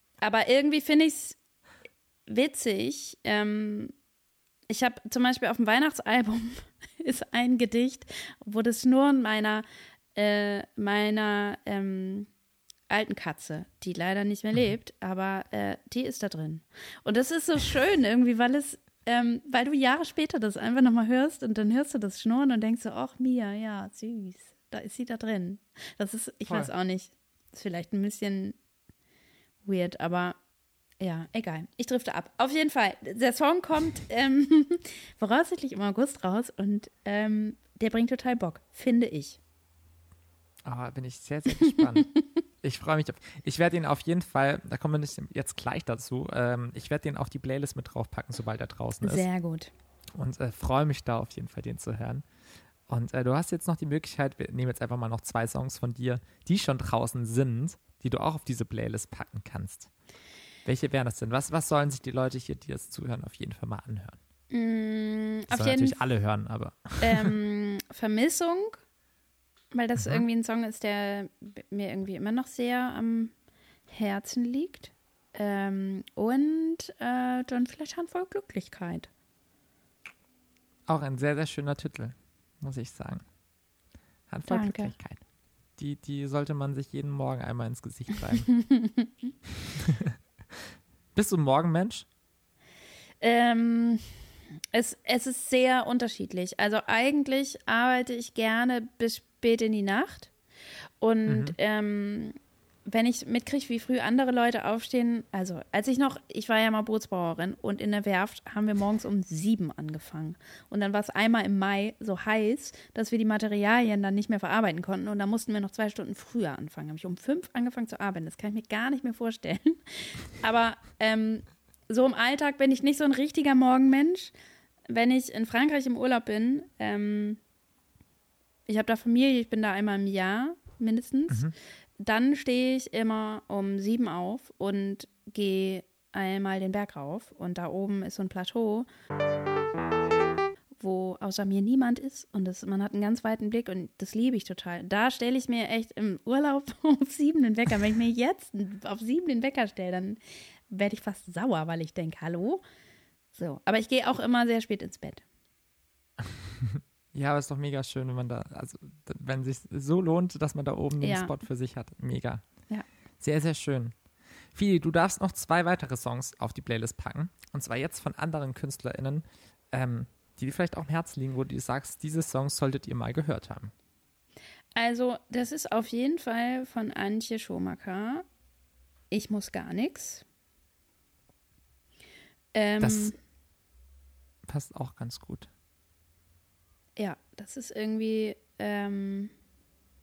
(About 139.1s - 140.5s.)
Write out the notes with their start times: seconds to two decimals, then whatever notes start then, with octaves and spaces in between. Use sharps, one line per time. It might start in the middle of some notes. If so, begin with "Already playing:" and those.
Already playing: G2 D3
139.20 D5
139.46 G4
139.56 A4
139.74 E2 E3
139.92 A4
140.11 A4
140.20 G4
140.38 G4